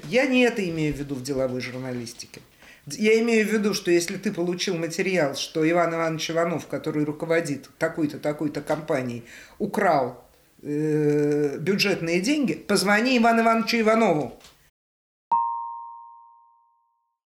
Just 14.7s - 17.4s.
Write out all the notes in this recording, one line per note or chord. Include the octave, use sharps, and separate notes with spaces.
A#5 C6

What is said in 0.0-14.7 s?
Я не это имею в виду в деловой журналистике. Я имею в виду, что если ты получил материал, что Иван Иванович Иванов, который руководит такой-то, такой-то компанией, украл э, бюджетные деньги, позвони Ивану Ивановичу Иванову.